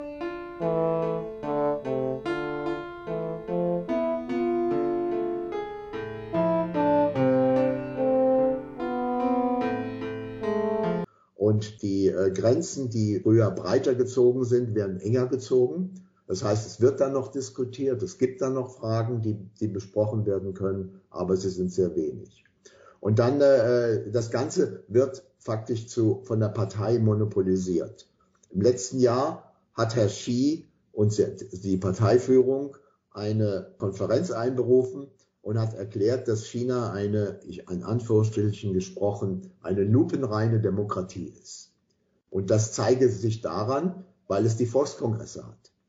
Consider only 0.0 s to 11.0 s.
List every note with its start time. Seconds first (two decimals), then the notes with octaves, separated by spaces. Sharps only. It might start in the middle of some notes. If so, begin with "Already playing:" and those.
Already playing: D4
0.21 F4
0.61 E3 A3
1.02 A3
1.43 D3 A3
1.84 C3 A3
2.25 D3 F4
2.66 F4
3.07 E3 A3
3.48 F3 A3
3.88 B3 E4
4.29 B3 F4
4.71 D3
5.11 A3
5.52 G#4
5.93 A2
6.33 F3 E4
6.74 A2 D4
7.15 C3 C4
7.56 D4
7.97 A3 C4
8.38 D3
8.79 B3 F4
9.20 C4
9.61 A2
10.01 A2
10.42 G#3 A3
10.83 F3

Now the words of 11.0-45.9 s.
und die äh, Grenzen, die früher breiter gezogen sind, werden enger gezogen. Das heißt, es wird dann noch diskutiert, es gibt dann noch Fragen, die, die besprochen werden können, aber sie sind sehr wenig. Und dann äh, das Ganze wird faktisch zu, von der Partei monopolisiert. Im letzten Jahr hat Herr Xi und die Parteiführung eine Konferenz einberufen, und hat erklärt, dass China eine, in Anführungsstrichen gesprochen, eine lupenreine Demokratie ist. Und das zeige sich daran, weil es die Volkskongresse hat.